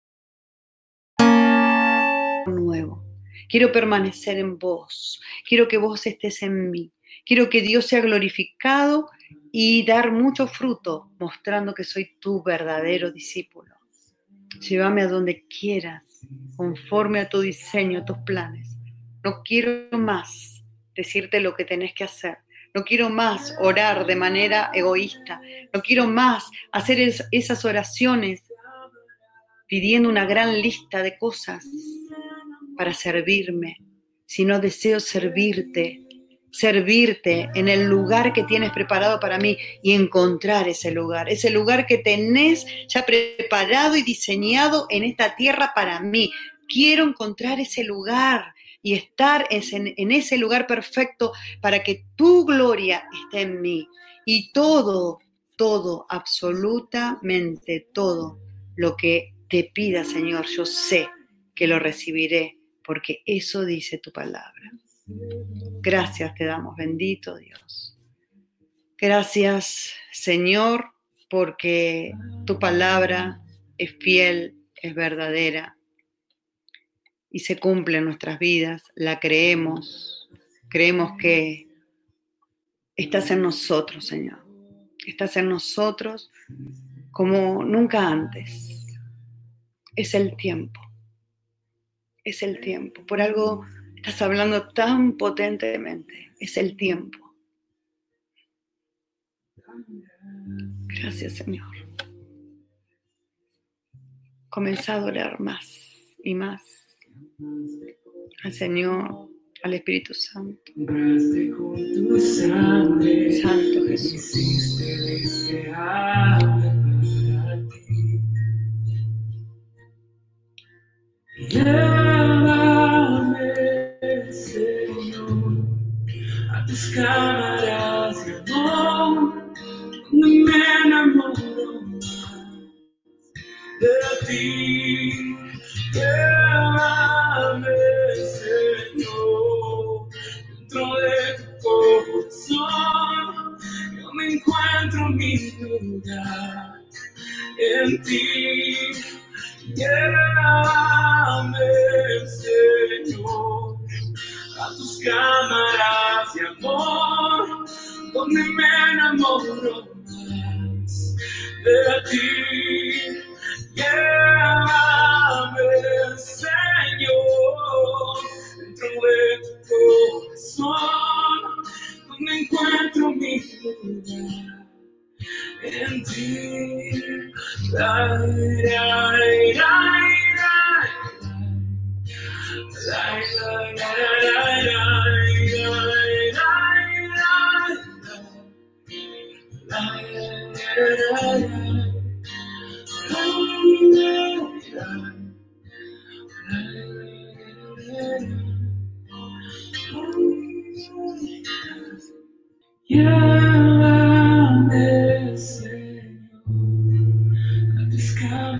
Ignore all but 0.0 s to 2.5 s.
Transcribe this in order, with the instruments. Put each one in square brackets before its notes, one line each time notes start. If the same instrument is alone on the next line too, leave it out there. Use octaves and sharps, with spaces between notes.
[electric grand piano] A#3 [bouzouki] C#4 [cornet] A5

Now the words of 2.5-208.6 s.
nuevo. Quiero permanecer en vos. Quiero que vos estés en mí. Quiero que Dios sea glorificado y dar mucho fruto mostrando que soy tu verdadero discípulo. Llévame a donde quieras, conforme a tu diseño, a tus planes. No quiero más decirte lo que tenés que hacer. No quiero más orar de manera egoísta. No quiero más hacer esas oraciones pidiendo una gran lista de cosas para servirme, sino deseo servirte servirte en el lugar que tienes preparado para mí y encontrar ese lugar, ese lugar que tenés ya preparado y diseñado en esta tierra para mí. Quiero encontrar ese lugar y estar en, ese lugar perfecto para que tu gloria esté en mí. Y todo, todo, absolutamente todo lo que te pida, Señor, yo sé que lo recibiré, porque eso dice tu palabra. Gracias te damos, bendito Dios. Gracias, Señor, porque tu palabra es fiel, es verdadera y se cumple en nuestras vidas, la creemos, creemos que estás en nosotros, Señor. Estás en nosotros como nunca antes. Es el tiempo. Es el tiempo. Por algo Estás hablando tan potentemente. Es el tiempo. Gracias, Señor. Comenzá a adorar más y más al Señor, al Espíritu Santo. Santo Jesús. Llévame, Señor, a tus cámaras de amor, donde me enamoro más de ti. Llévame, Señor, dentro de tu corazón, yo me encuentro mi lugar en ti. Llévame, Señor, a tus cámaras de amor, donde me enamoro más de ti. Llévame, Señor, dentro de tu corazón, donde encuentro mi lugar en ti. Light, light, light, light, light.